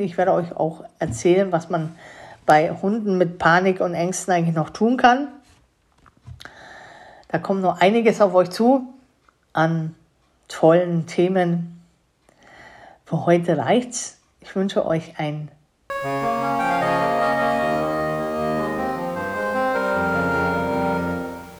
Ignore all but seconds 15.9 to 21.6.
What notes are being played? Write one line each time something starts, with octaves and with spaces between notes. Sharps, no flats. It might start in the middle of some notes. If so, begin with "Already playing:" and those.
Already playing: C#5
C#3
A#3
C#4
F3 G5
F5
C#3 D#5
A#3
C#4
A#3
D#2
D#3
D#2
A#3
D#2
G#3
C4
F3
G2 C5
G#3
C4
G3 A#4
F2
C#3
F2
G3
F2